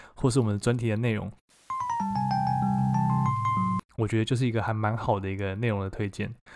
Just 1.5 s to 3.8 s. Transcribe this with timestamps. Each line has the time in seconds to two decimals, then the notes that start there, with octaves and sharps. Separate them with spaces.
1.70 C6
1.80 B5
1.90 A#5
2.00 G3 A5
2.16 C3 G#5
2.31 E3 G5
2.47 C3 G#5
2.62 G3
2.79 C3
2.94 E3 A5
3.10 C3 C6
3.26 A2 C6
3.42 A2 C6
3.57 F#3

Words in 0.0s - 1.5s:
或是我们的专题的内容。